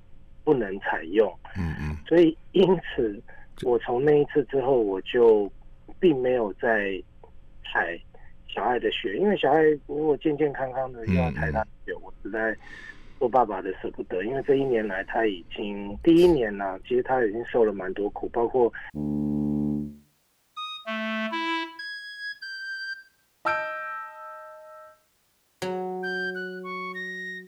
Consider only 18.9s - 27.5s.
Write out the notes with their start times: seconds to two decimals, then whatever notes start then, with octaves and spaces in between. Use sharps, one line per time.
18.95 D2
20.56 D#6
20.86 A3
21.31 E4
21.79 G#6
22.42 G6
23.45 D#5 A5 E6 G6 D7
25.62 F#3
26.03 G6
26.35 F#6
26.64 C#6
26.95 A#6